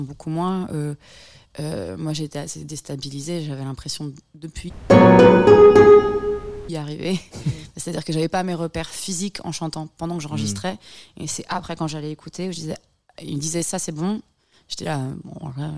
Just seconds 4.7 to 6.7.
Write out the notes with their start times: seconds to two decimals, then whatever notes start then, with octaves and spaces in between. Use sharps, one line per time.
4.90 A#2 F#3 B3 C#5
5.19 B4
5.47 G#4
5.75 G#4